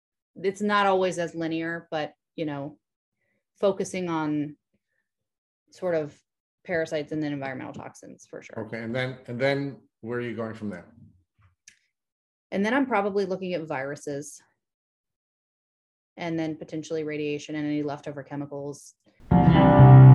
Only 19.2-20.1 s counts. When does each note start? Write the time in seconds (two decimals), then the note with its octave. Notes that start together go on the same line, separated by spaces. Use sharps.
19.31 C2 F3
19.47 E3
19.54 C3 G3 D4
19.78 C2 C3